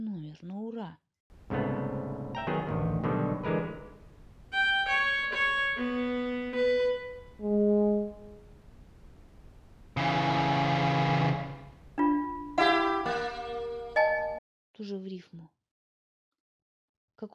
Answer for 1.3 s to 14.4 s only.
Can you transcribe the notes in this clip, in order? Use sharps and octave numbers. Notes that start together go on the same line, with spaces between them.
C2 G#2 C#3 A3 B3
E5 G5 A#5
D#3 F#3 B3 G#4
A1 D2 D#3
B2 D3 D#3 F#3 G3
D3 E3 G#3 A#4 B4
G5
C#5
C#5
B3
B4
G#3
C#3 E3
D4 F4
E4 G4 F5 F#5
A#3
D#5 G#5 A5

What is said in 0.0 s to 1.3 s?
номер, но ура,